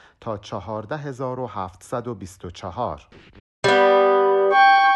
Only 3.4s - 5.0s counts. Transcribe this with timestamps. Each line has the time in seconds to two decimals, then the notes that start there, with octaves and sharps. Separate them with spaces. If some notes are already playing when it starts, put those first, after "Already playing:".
3.64 G3 B3
4.52 G5 C#6